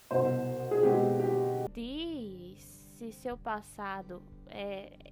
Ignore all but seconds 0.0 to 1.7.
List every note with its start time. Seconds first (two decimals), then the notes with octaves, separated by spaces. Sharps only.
0.11 C2 B2 B3 C5
0.71 G#4
0.83 B2 G#3 C4 G4
1.20 G4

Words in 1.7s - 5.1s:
diz se seu passado é,